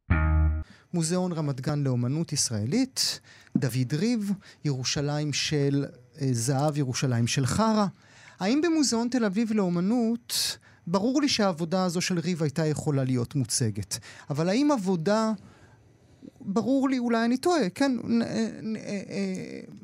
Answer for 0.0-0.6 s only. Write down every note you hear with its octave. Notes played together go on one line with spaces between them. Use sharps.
D#2